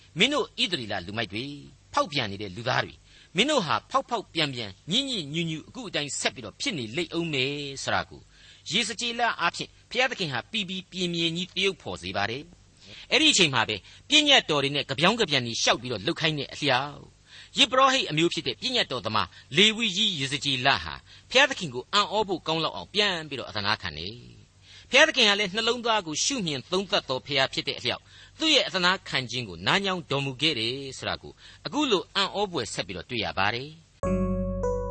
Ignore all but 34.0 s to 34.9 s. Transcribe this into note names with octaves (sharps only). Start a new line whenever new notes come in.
G1 G2 F#3 C#5
B4